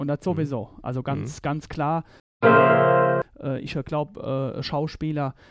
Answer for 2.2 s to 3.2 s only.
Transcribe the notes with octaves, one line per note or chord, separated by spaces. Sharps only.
C#3 F3 A#3 C5 E5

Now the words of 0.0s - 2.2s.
Und das sowieso. Mhm. Also ganz, mhm. ganz klar,